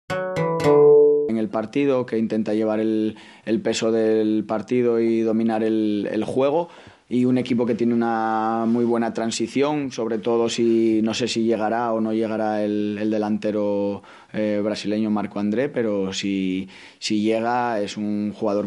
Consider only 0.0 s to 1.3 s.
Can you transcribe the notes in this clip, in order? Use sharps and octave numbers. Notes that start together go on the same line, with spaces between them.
F#3
E3
D3 E3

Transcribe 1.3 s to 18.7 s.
en el partido, que intenta llevar el, el peso del partido y dominar el juego y un equipo que tiene una muy buena transición, sobre todo si no sé si llegará o no llegará el, el delantero eh, brasileño Marco André, pero si, si llega es un jugador